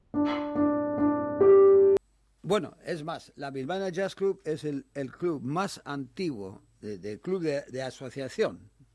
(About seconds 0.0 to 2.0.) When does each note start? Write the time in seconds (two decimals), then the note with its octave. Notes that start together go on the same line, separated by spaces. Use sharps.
0.14 D4
0.56 D4
0.98 D4
1.40 G4